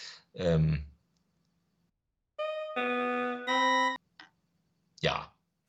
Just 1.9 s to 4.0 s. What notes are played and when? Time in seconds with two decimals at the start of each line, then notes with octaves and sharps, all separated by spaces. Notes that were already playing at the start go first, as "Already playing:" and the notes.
2.39 D#5
2.76 B3
3.47 C4 B5 A#6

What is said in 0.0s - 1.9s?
Ähm,